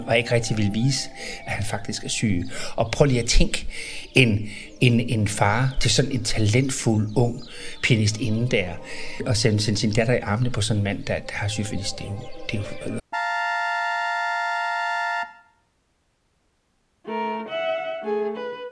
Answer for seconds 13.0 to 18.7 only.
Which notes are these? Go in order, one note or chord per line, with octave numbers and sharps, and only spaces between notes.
F5 A5 A#5
A3 A#4
E5 F#5
A3 G#4
B4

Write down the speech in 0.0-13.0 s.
og ikke rigtig vil vise, at han faktisk er syg. Og prøv lige at tænke en, en, en far til sådan en talentfuld, ung pianist inden der, og sende, sende sin datter i armene på sådan en mand, der, der har syfilis. Det er jo, det er jo øh,